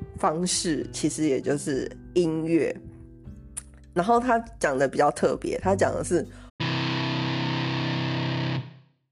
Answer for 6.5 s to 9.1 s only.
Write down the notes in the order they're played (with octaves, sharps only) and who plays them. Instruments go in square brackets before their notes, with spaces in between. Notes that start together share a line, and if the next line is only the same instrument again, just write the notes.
[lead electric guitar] C3 E3